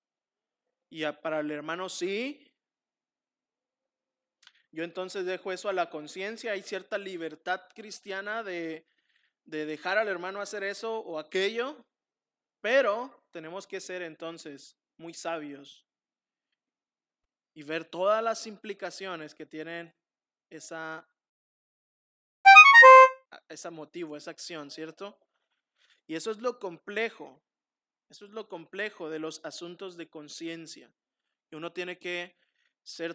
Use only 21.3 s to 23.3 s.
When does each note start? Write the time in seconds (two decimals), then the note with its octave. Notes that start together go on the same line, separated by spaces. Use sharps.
22.46 G5
22.55 D#6
22.65 C#6
22.74 A#5
22.83 C5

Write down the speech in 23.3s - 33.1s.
ese motivo, esa acción, ¿cierto? Y eso es lo complejo, eso es lo complejo de los asuntos de conciencia. Y uno tiene que ser